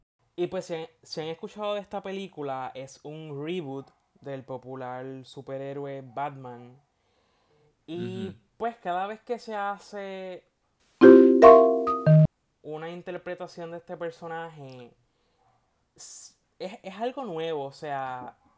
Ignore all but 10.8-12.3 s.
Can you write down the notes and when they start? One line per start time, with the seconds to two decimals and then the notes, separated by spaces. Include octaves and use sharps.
11.01 C4 E4 F4 G4 C5
11.42 A#4 E5 F5 C6 C#6
11.87 D#6
12.07 D#3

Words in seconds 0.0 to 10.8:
Y pues si han escuchado de esta película, es un reboot del popular superhéroe Batman. Y pues cada vez que se hace